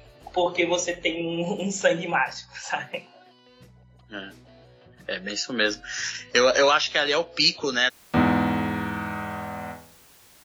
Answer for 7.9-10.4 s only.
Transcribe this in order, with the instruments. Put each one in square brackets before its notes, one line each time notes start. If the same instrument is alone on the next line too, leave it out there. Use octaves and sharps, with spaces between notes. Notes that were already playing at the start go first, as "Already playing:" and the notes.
[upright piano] E2 G#2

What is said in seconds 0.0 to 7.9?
porque você tem um, um sangue mágico, sabe? É bem isso mesmo. Eu, eu acho que ali é o pico, né?